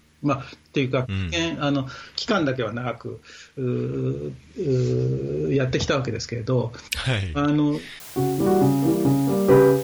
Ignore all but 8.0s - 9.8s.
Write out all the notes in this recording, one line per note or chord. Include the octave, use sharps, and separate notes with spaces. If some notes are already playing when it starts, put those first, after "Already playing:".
C#3 F#4
E3 G3 A#3
F#4
C#3
E3 G3 A#3
C#3
G3 A#3
C#3 G4 B4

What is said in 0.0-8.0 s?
まあ、っていうか、うん、あの期間だけは長くやってきたわけですけれど、はい、あの